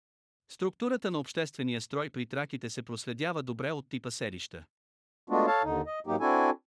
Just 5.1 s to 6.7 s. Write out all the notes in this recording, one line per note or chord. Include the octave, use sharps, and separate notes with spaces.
G#3 A3 B3 D4 F4 F#4
A4 C#5 F5 A5
D#2 D3 D#4
D#5
G#2 F#3 A#3 D#4 G4
C4 D4 E4 F#4 A4 G#5